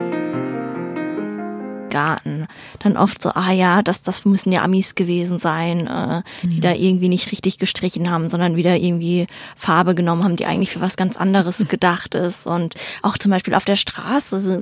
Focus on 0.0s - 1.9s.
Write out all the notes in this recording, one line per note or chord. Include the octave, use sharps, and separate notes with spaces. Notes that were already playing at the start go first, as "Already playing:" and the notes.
Already playing: C3 F3 A#3
D#4
C3
A#3
F3
D#4
G#3
F4
C4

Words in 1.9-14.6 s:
Garten. Dann oft so, ah ja, das, das müssen ja Amis gewesen sein, äh, mhm. die da irgendwie nicht richtig gestrichen haben, sondern wieder irgendwie Farbe genommen haben, die eigentlich für was ganz anderes gedacht ist. Und auch zum Beispiel auf der Straße,